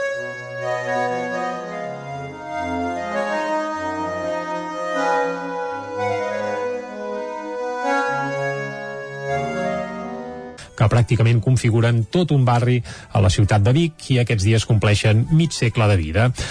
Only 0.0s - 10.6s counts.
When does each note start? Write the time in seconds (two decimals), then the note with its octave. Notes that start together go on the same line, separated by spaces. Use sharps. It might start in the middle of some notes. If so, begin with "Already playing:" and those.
Already playing: C#5
0.14 B2
0.37 B2
0.61 B3 D#5
0.85 B3 C#5
1.10 F3 C#5
1.34 B3 D#5
1.57 G#3
1.70 F5
1.82 C#3
2.06 F2
2.30 D#4
2.54 F2
2.79 F3 F5
2.96 D#5
3.02 G#3
3.14 C#5
3.27 D#4
3.32 D#5
3.50 D#4
3.74 F#2
3.99 F3
4.23 D#4
4.47 F3
4.71 F3
4.95 C#4 B4
5.19 C#4
5.44 C#4
5.68 G#2
5.91 G#2
5.99 F#5
6.09 F5
6.16 G#2 D#5
6.30 C#5
6.39 B3 B4
6.64 B3
6.88 G#3
7.11 D#4
7.36 B3
7.59 B3
7.84 C#4 C#5
8.08 C#3
8.32 C#3
8.56 G#3
8.80 C#3
9.04 C#3
9.28 D#2 F5
9.53 F#3 C#5
9.64 D#5
9.76 D#2
10.00 B3
10.24 D#2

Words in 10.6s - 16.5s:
que pràcticament configuren tot un barri a la ciutat de Vic i aquests dies compleixen mig segle de vida.